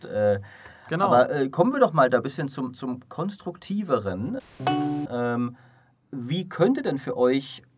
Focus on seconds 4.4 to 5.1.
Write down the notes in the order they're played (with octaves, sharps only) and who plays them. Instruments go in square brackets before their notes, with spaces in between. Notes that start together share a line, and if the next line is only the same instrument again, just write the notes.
[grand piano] C3
[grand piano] D3 [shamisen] F#4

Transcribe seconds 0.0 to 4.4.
Äh, Genau. Aber äh, kommen wir doch mal da ein bisschen zum, zum Konstruktiveren.